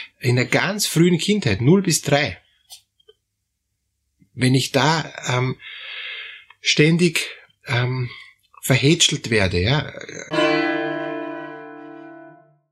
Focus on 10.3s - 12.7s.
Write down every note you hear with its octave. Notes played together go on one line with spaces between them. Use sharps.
D3 E4 F4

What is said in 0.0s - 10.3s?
in der ganz frühen Kindheit, 0 bis 3. Wenn ich da ähm, ständig ähm, verhätschelt werde, ja,